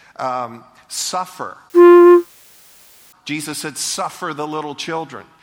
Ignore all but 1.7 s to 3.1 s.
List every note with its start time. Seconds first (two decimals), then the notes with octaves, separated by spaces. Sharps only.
1.75 F4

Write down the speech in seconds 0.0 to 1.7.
Um, suffer.